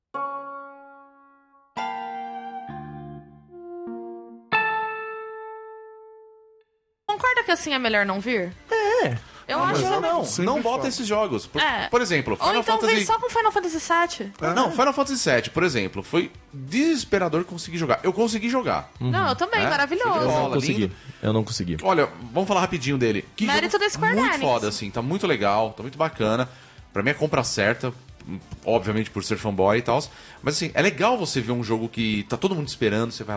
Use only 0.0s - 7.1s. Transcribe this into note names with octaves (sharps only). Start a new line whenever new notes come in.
C#4
A#3 F5 G5 A5 B5
D2 F4
F4
A#3
A4 A5